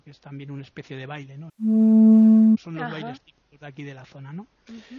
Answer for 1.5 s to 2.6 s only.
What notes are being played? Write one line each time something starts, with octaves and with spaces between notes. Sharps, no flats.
A3